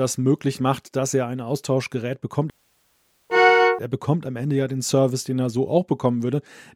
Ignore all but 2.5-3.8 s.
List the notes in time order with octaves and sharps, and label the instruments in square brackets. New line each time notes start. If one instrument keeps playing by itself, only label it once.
[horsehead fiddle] F#4 F#5 [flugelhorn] A#4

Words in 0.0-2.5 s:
das möglich macht, dass er ein Austauschgerät bekommt.